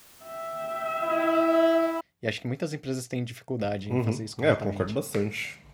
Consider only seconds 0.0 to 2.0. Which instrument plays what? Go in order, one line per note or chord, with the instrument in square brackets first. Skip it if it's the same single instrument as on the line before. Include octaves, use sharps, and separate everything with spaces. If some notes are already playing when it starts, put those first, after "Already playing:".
[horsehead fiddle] E5 G5
[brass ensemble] E4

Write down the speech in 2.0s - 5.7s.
E acho que muitas empresas têm dificuldade em uhum. fazer isso É, eu concordo bastante.